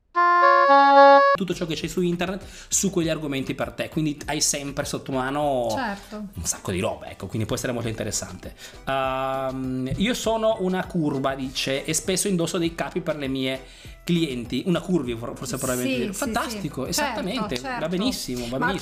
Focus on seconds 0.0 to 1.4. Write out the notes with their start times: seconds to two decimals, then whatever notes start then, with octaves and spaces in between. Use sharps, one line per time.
0.16 F4
0.42 C#5
0.69 C#4
0.96 C#5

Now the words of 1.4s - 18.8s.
tutto ciò che c'è su internet su quegli argomenti per te. Quindi hai sempre sotto mano Certo. un sacco di roba, ecco, quindi può essere molto interessante. Ehm, io sono una curva, dice, e spesso indosso dei capi per le mie clienti. Una curva, forse probabilmente. Sì, dire. sì, Fantastico, sì. esattamente. Certo, certo. Va benissimo, va Ma benissimo.